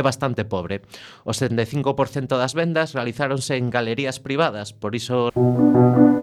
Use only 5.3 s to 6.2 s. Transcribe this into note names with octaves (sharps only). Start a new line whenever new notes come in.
B2
B3 D4
B2
B3 D4